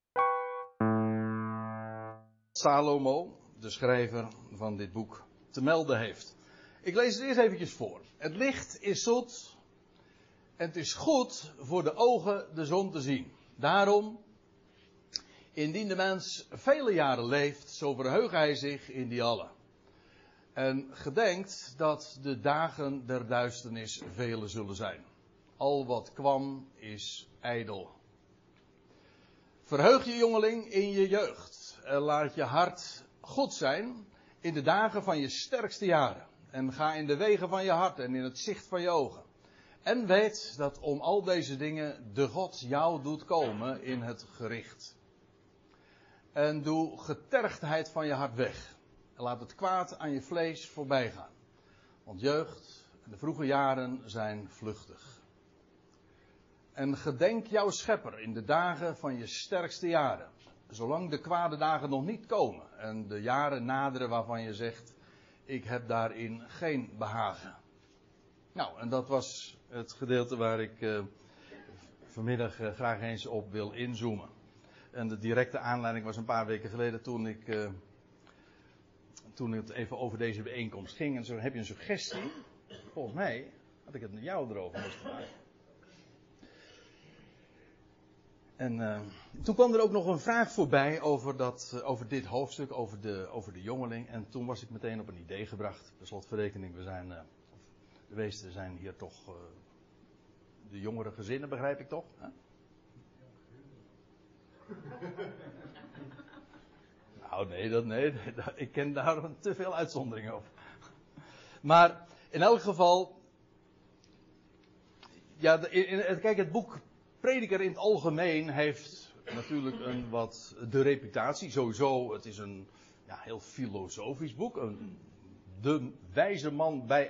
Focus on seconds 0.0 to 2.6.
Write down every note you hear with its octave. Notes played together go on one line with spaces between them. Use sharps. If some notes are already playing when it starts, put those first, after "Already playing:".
B4 G5 C#6
A2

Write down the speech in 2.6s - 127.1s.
Salomo, de schrijver van dit boek, te melden heeft. Ik lees het eerst eventjes voor. Het licht is zoet en het is goed voor de ogen de zon te zien. Daarom, indien de mens vele jaren leeft, zo verheugt hij zich in die alle. En gedenkt dat de dagen der duisternis vele zullen zijn. Al wat kwam is ijdel. Verheug je jongeling in je jeugd. En laat je hart goed zijn in de dagen van je sterkste jaren. En ga in de wegen van je hart en in het zicht van je ogen. En weet dat om al deze dingen de God jou doet komen in het gericht. En doe getergdheid van je hart weg. En laat het kwaad aan je vlees voorbij gaan. Want jeugd en de vroege jaren zijn vluchtig. En gedenk jouw schepper in de dagen van je sterkste jaren zolang de kwade dagen nog niet komen en de jaren naderen waarvan je zegt, ik heb daarin geen behagen. Nou, en dat was het gedeelte waar ik uh, vanmiddag uh, graag eens op wil inzoomen. En de directe aanleiding was een paar weken geleden toen ik, uh, toen het even over deze bijeenkomst ging. En zo heb je een suggestie. Volgens mij had ik het met jou erover moeten vragen. En uh, toen kwam er ook nog een vraag voorbij over, dat, uh, over dit hoofdstuk, over de, over de jongeling. En toen was ik meteen op een idee gebracht. Per slotverrekening, we zijn, uh, de meesten zijn hier toch de jongere gezinnen, begrijp ik toch? Nou, nee, dat, nee, ik ken daar te veel uitzonderingen op. Maar in elk geval, ja, kijk, het boek prediker in het algemeen heeft natuurlijk een wat de reputatie. Sowieso, het is een ja, heel filosofisch boek. Een, de wijze man bij